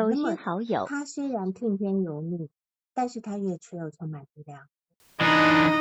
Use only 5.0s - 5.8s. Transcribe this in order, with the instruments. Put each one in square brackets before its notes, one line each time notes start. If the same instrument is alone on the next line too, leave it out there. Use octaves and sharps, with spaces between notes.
[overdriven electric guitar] E3 D4 [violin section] D#4 [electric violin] D#5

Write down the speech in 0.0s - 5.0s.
有些好友，她虽然听天由命，但是她越却又充满力量。